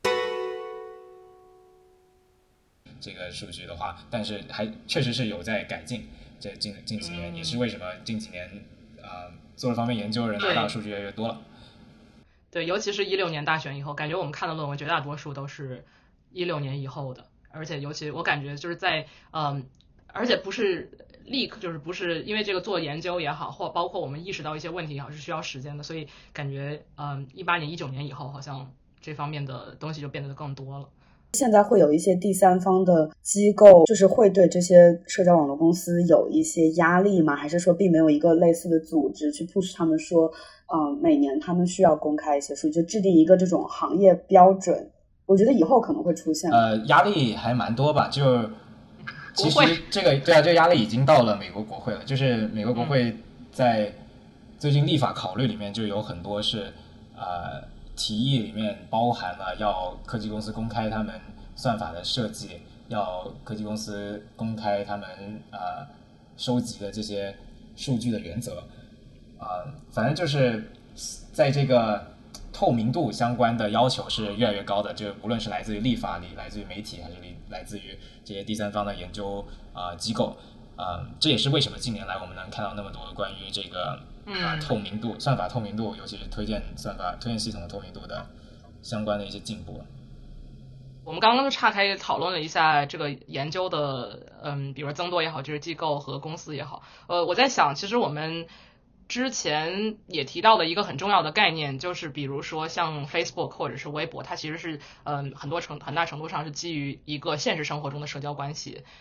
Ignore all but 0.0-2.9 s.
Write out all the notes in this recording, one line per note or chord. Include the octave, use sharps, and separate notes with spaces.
F#4 A4 B4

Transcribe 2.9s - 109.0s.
这个数据的话，但是还确实是有在改进。这近近几年也是为什么近几年呃做这方面研究的人拿到的数据越来越多了。对，尤其是一六年大选以后，感觉我们看的论文绝大多数都是一六年以后的，而且尤其我感觉就是在嗯，而且不是立刻，就是不是因为这个做研究也好，或包括我们意识到一些问题也好，是需要时间的，所以感觉嗯，一八年、一九年以后，好像这方面的东西就变得更多了。现在会有一些第三方的机构，就是会对这些社交网络公司有一些压力吗？还是说并没有一个类似的组织去 push 他们说，嗯，每年他们需要公开一些数据，就制定一个这种行业标准？我觉得以后可能会出现。呃，压力还蛮多吧？就其实这个对啊，这个压力已经到了美国国会了。就是美国国会在最近立法考虑里面就有很多是呃。提议里面包含了要科技公司公开他们算法的设计，要科技公司公开他们呃收集的这些数据的原则，啊，反正就是在这个透明度相关的要求是越来越高的，就无论是来自于立法里，来自于媒体，还是来自于这些第三方的研究啊机构，啊，这也是为什么近年来我们能看到那么多关于这个。啊，透明度、算法透明度，尤其是推荐算法、推荐系统的透明度的相关的一些进步。我们刚刚就岔开讨论了一下这个研究的，嗯，比如说增多也好，就是机构和公司也好。呃，我在想，其实我们。之前也提到的一个很重要的概念，就是比如说像 Facebook 或者是微博，它其实是嗯很多程很大程度上是基于一个现实生活中的社交关系，